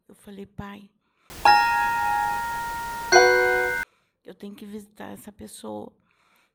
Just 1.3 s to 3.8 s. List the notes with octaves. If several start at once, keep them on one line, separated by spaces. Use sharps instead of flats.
G#5 A#5 F6 A#6
F#4 B4 F#5 F#6 G6 C7